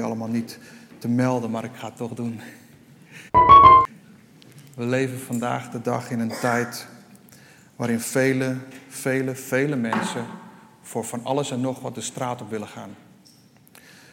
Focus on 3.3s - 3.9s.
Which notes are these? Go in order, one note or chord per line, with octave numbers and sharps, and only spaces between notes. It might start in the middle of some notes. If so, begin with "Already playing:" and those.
B5
C#6
C6